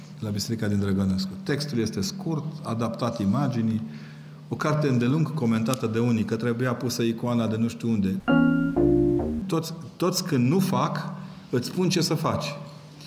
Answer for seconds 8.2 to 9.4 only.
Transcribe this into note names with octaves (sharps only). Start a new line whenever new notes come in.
E3 B3 C#4 F6
B1 C3 D4 F4
D#2